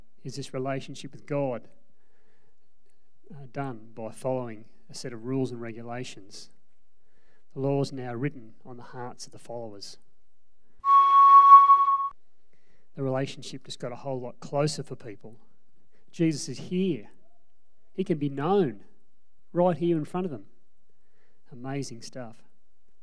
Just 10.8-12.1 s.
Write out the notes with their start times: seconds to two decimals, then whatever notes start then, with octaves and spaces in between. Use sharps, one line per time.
10.85 C#6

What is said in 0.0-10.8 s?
is this relationship with God uh, done by following a set of rules and regulations. The law is now written on the hearts of the followers.